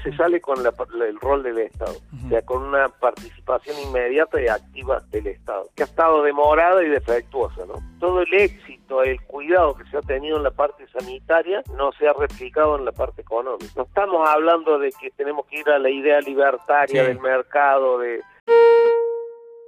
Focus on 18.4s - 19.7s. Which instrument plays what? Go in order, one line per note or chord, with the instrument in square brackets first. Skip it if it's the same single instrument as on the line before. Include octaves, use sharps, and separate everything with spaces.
[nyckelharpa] A#4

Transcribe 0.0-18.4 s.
Se sale con el rol del Estado, o sea, con una participación inmediata y activa del Estado, que ha estado demorada y defectuosa, ¿no? Todo el éxito, el cuidado que se ha tenido en la parte sanitaria no se ha replicado en la parte económica. No estamos hablando de que tenemos que ir a la idea libertaria del mercado, de